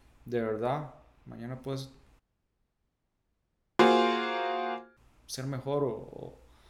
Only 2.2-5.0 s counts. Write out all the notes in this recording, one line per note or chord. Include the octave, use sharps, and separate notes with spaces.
A#3 F4 F#4 G#4 C5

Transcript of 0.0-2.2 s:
de verdad, mañana puedes